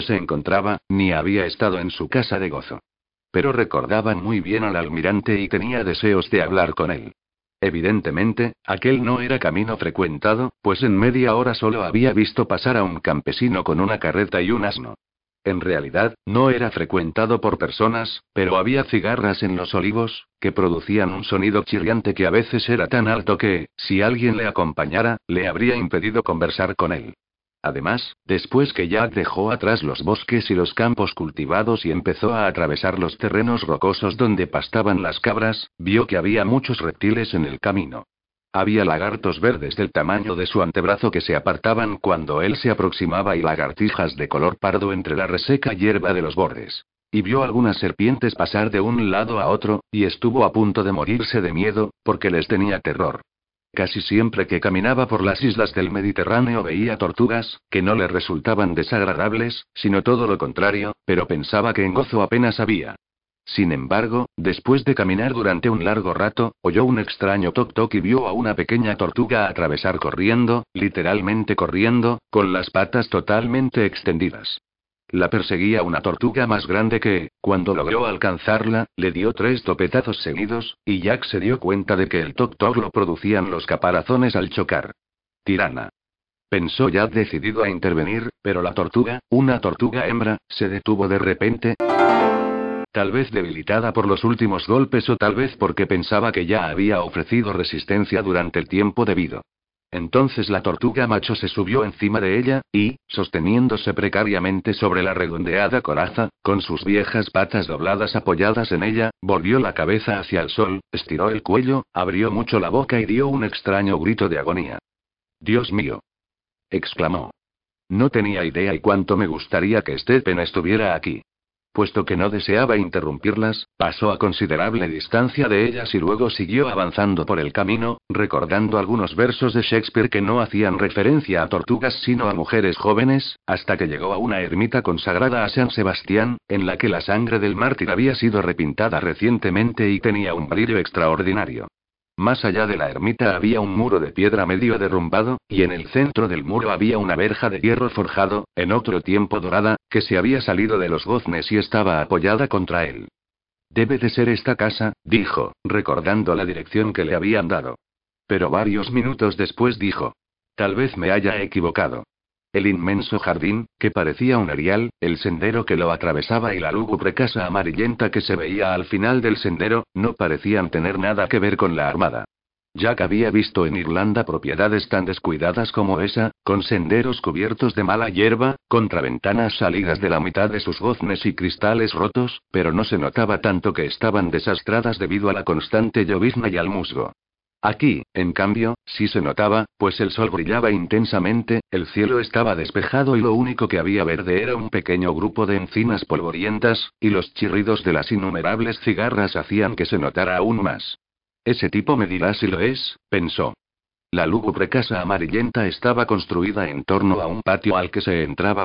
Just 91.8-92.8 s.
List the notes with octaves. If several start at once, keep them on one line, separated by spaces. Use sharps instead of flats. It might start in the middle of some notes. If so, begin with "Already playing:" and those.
Already playing: D4 F4
E4 G4
D4 F4
A#3 D4
A3 C4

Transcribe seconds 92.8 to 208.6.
tal vez debilitada por los últimos golpes o tal vez porque pensaba que ya había ofrecido resistencia durante el tiempo debido. Entonces la tortuga macho se subió encima de ella, y, sosteniéndose precariamente sobre la redondeada coraza, con sus viejas patas dobladas apoyadas en ella, volvió la cabeza hacia el sol, estiró el cuello, abrió mucho la boca y dio un extraño grito de agonía. Dios mío. exclamó. No tenía idea y cuánto me gustaría que Stephen estuviera aquí. Puesto que no deseaba interrumpirlas, pasó a considerable distancia de ellas y luego siguió avanzando por el camino, recordando algunos versos de Shakespeare que no hacían referencia a tortugas sino a mujeres jóvenes, hasta que llegó a una ermita consagrada a San Sebastián, en la que la sangre del mártir había sido repintada recientemente y tenía un brillo extraordinario. Más allá de la ermita había un muro de piedra medio derrumbado, y en el centro del muro había una verja de hierro forjado, en otro tiempo dorada, que se había salido de los goznes y estaba apoyada contra él. Debe de ser esta casa, dijo, recordando la dirección que le habían dado. Pero varios minutos después dijo. Tal vez me haya equivocado. El inmenso jardín, que parecía un erial, el sendero que lo atravesaba y la lúgubre casa amarillenta que se veía al final del sendero, no parecían tener nada que ver con la armada. Jack había visto en Irlanda propiedades tan descuidadas como esa, con senderos cubiertos de mala hierba, contraventanas salidas de la mitad de sus goznes y cristales rotos, pero no se notaba tanto que estaban desastradas debido a la constante llovizna y al musgo. Aquí, en cambio, sí se notaba, pues el sol brillaba intensamente, el cielo estaba despejado y lo único que había verde era un pequeño grupo de encinas polvorientas, y los chirridos de las innumerables cigarras hacían que se notara aún más. Ese tipo me dirá si lo es, pensó. La lúgubre casa amarillenta estaba construida en torno a un patio al que se entraba